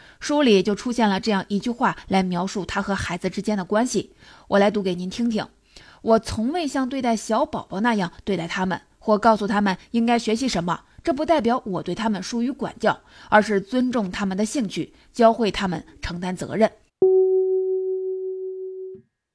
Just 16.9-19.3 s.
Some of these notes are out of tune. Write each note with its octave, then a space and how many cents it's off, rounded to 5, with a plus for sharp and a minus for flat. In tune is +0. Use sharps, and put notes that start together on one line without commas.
F#4 +30